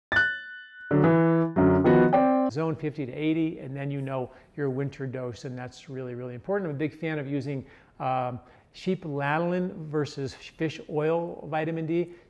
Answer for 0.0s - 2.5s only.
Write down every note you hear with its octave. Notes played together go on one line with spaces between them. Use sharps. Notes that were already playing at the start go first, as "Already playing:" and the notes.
F#6 A6
D3 F#3
E3
F#2 D3 F#3
D#3 F3 B3 F#4
C4 D5 G5